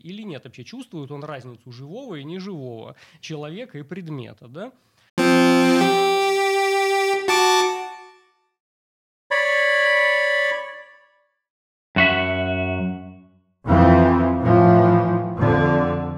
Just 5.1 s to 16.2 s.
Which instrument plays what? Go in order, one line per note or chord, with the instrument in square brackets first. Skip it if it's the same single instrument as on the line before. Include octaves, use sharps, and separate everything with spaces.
[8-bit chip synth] F3 C4
G4
F#4 A5 D6
[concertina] C#5 D5 B5
[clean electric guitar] F#2 F#4 E5
[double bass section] F2 E3 F3 C4
A2 E3 F3
F2 D3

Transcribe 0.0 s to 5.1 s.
или нет, вообще чувствует он разницу живого и неживого человека и предмета, да?